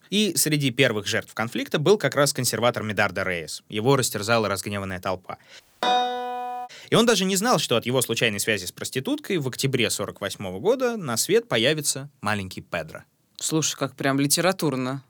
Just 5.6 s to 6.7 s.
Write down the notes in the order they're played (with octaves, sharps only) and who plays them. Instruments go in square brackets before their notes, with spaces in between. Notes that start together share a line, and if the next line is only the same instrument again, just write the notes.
[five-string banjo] B3